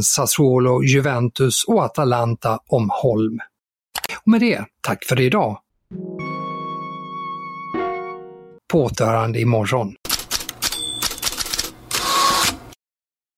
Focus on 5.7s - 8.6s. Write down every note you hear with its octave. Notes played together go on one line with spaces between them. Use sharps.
E3 F#3 G#3
D#3 C4 C#6
F#4 A#4 F5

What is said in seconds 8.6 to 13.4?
På återhörande imorgon.